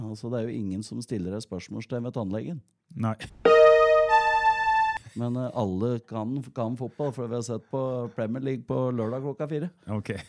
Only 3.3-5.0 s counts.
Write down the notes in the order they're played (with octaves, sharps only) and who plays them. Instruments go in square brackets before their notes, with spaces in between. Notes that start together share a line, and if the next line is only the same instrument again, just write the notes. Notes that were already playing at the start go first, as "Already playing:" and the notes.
[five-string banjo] A#4 [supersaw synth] D#5
[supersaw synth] A5